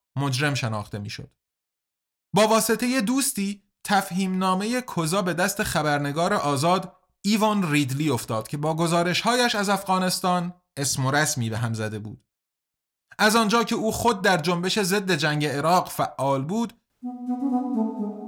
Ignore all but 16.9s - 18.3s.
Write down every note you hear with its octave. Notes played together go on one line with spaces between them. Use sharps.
B3
B3
C#4
B3
A3
G#3